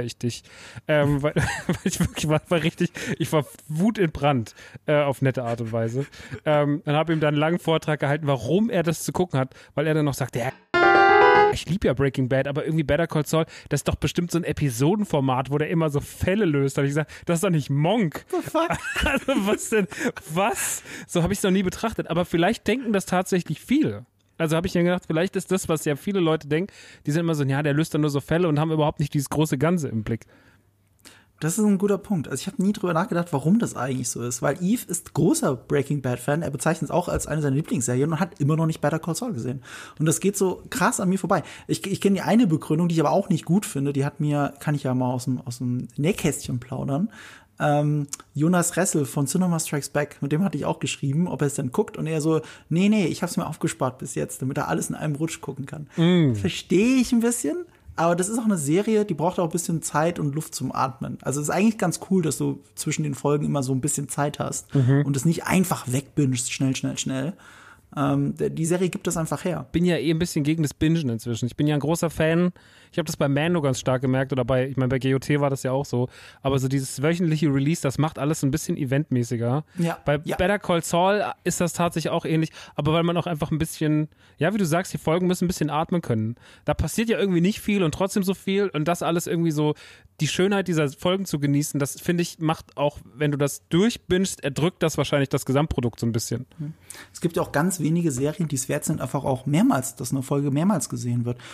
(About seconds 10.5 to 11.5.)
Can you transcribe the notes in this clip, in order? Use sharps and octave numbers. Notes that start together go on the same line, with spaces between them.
F4
G4
G4
G#4
B4
G#4